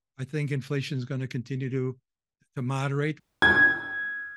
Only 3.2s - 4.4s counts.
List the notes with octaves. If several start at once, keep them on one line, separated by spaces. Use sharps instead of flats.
G#6